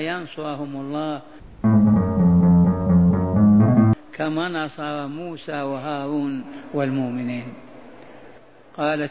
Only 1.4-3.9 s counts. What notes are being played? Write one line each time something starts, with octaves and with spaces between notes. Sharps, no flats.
A2
G#2
G#2
F#2
F2
F2
F#2
F2
F#2
G#2
A2
B2
A2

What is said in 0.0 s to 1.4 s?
ينصرهم الله